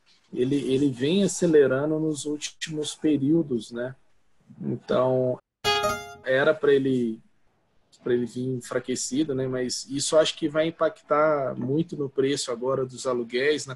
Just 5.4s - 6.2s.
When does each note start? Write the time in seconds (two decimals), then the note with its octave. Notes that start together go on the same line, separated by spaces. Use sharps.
5.65 G#4 F5
5.83 D#5
5.89 F5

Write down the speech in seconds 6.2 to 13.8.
era para ele para ele vir enfraquecido, né? Mas isso acho que vai impactar muito no preço agora dos aluguéis, na